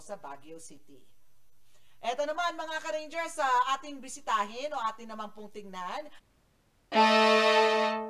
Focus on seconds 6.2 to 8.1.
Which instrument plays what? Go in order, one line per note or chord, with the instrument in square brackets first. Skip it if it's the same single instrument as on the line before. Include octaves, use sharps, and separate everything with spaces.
[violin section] A3 A4 D#5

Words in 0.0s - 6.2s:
sa Baguio City. Eto naman mga ka-rangers, sa ating bisitahin o ating naman pong tingnan